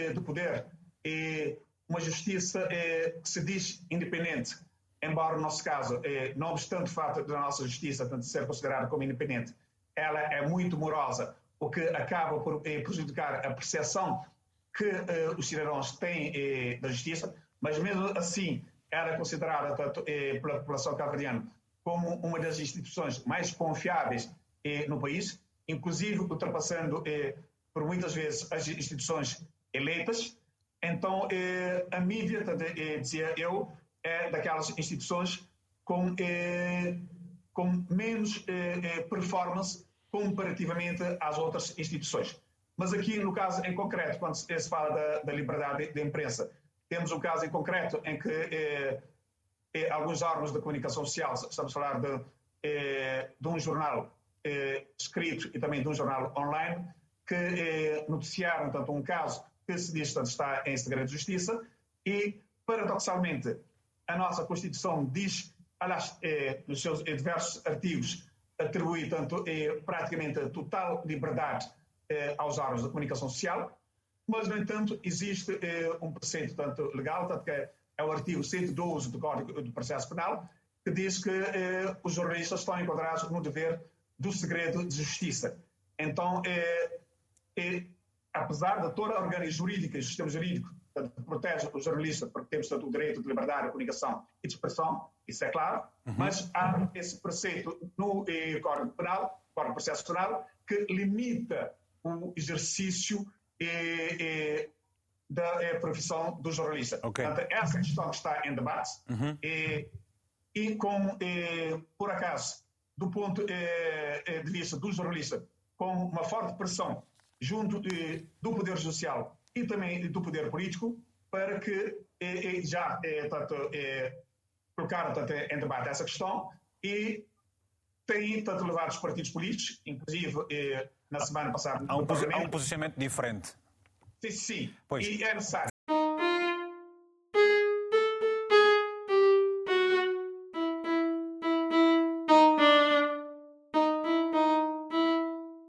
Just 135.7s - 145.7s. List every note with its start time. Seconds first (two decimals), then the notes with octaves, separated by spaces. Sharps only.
135.89 D#4
136.19 F4
137.35 G#4
137.93 A4
138.21 A4
138.51 G#4
139.09 G4
139.68 F#4
140.54 E4
140.84 E4
141.43 E4
141.71 E4
142.29 D#4
142.59 D4
143.74 D#4
144.04 E4
144.33 D#4
144.91 E4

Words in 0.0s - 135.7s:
do poder e uma justiça que se diz independente, embora no nosso caso, não obstante o fato da nossa justiça tanto ser considerada como independente, ela é muito morosa, o que acaba por prejudicar a percepção que os cidadãos têm da justiça, mas mesmo assim era considerada eh, pela população cabo-verdiana como uma das instituições mais confiáveis eh, no país, inclusive ultrapassando eh, por muitas vezes as instituições eleitas. Então, eh, a mídia, eh, dizia eu, é daquelas instituições com, eh, com menos performance comparativamente às outras instituições. Mas aqui, no caso em concreto, quando se fala da, da liberdade de imprensa, temos um caso em concreto em que eh, eh, alguns órgãos de comunicação social, estamos a falar de, eh, de um jornal eh, escrito e também de um jornal online, que eh, noticiaram tanto um caso que se diz que está em segredo de justiça e, paradoxalmente, a nossa Constituição diz, aliás, eh, nos seus diversos artigos, atribui tanto praticamente total liberdade aos órgãos de comunicação social, mas, no entanto, existe eh, um preceito tanto legal, tanto que é, é o artigo 112 do Código do Processo Penal, que diz que eh, os jornalistas estão enquadrados no dever do segredo de justiça. Então, eh, apesar de toda a organização jurídica e sistema jurídico que protege o jornalista, porque temos tanto o direito de liberdade de comunicação e de expressão, isso é claro, uhum. mas há esse preceito no eh, Código Penal, Código Processo Penal, que limita o exercício e, e da profissão do jornalista. Okay. Portanto, essa questão está em debate uhum. e, e com, por acaso, do ponto de vista do jornalista, com uma forte pressão junto do Poder Judicial e também do Poder Político, para que já tanto, colocaram tanto, em debate essa questão e têm tanto levado os partidos políticos, inclusive na semana passada. Há um, há um posicionamento diferente. Sim, sim. Pois, e é necessário.